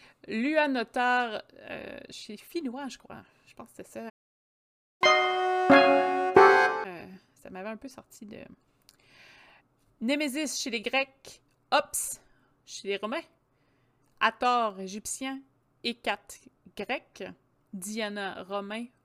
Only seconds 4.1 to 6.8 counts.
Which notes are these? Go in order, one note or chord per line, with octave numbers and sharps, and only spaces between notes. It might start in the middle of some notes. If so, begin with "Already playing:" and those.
F#4 D#5 C6
C#4 F5 G#5
F#4 G4 A4 C5 F#5 G#5